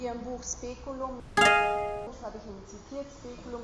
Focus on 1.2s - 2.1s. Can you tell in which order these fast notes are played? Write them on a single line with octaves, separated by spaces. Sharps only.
G#4 F5 D#5